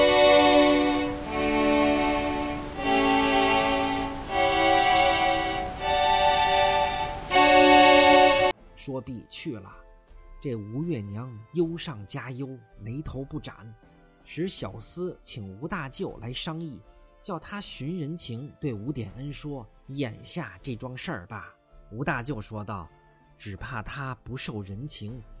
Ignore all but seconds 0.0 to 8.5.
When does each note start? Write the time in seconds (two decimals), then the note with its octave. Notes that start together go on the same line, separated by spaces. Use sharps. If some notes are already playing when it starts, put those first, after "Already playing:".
Already playing: D4 F#4 B4 D5 F#5
1.27 A3 D4 F#4
2.79 A3 C#4 G4
4.29 E4 G4 C#5 F#5
5.81 G4 D5 F#5 A5
7.32 D4 F#4 C#5 F#5 A5